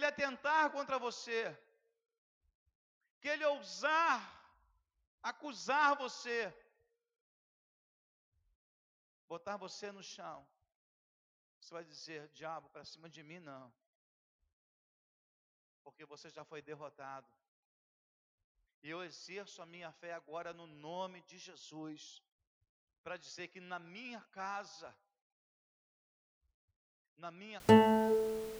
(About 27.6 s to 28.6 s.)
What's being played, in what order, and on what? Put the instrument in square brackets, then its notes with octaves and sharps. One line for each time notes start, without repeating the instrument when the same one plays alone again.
[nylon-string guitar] A3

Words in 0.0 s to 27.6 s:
atentar contra você, que ele ousar acusar você, botar você no chão, você vai dizer: diabo, para cima de mim não, porque você já foi derrotado. E eu exerço a minha fé agora no nome de Jesus. para dizer que na minha casa, na minha